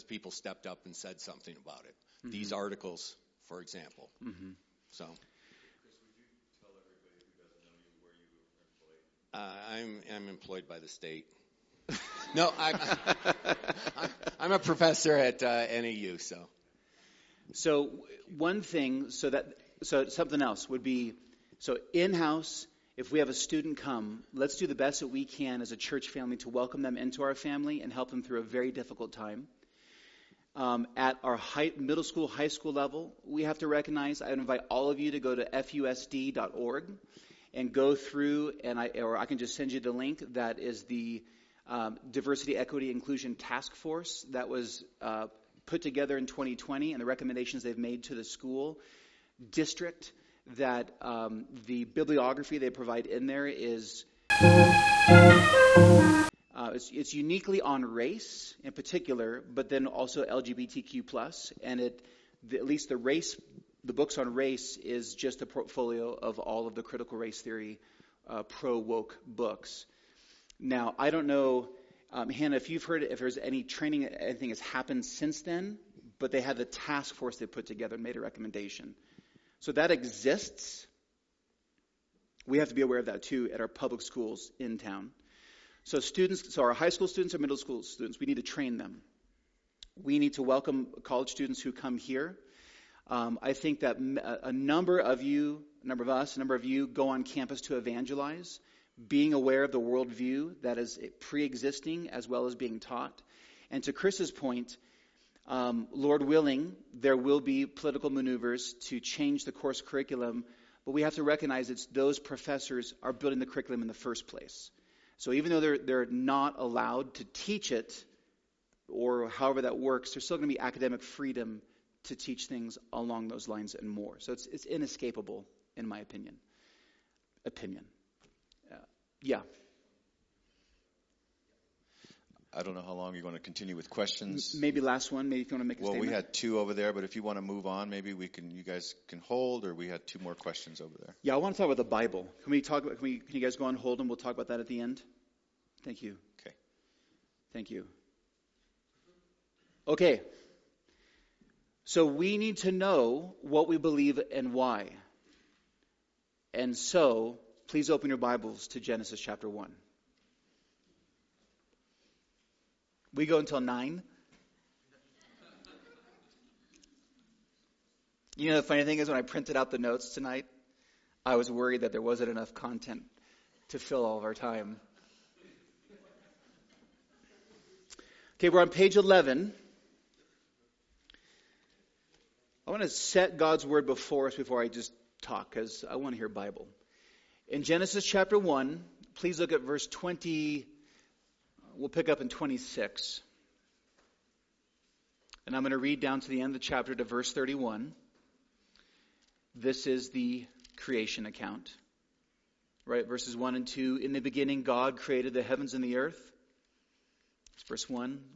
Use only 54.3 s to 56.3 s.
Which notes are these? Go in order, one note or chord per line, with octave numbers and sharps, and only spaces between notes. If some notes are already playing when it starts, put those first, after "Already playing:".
Already playing: G#5
G#2 F3
G#2 F3 F5
D#5
C5
G#2 F3
D#4